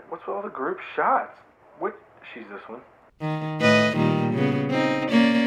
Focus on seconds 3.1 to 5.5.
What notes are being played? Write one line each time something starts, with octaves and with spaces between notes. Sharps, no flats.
D#3
A2 B4 D#5
A#2 D#3 G3
C#3 B3
C4 D#4
A#3 C#4 D5